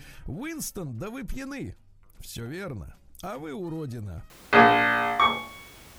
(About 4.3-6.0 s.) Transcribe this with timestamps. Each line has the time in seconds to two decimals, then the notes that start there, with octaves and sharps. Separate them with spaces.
4.53 A#1
5.20 C#6